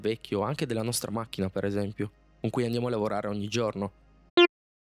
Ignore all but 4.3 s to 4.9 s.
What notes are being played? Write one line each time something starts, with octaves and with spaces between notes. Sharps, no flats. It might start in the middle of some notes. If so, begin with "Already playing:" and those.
F4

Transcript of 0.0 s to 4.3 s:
vecchio, anche della nostra macchina per esempio, con cui andiamo a lavorare ogni giorno.